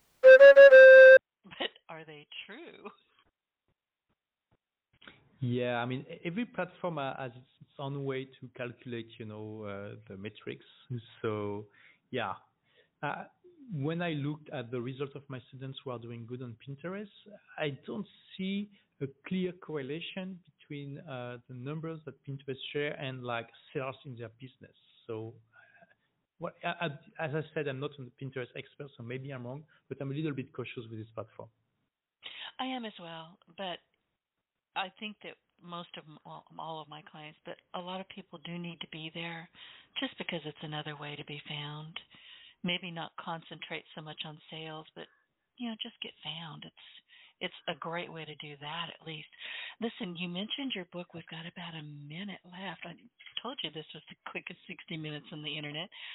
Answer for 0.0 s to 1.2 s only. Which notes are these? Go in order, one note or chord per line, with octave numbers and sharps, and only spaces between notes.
C5
C#5
C#5
C5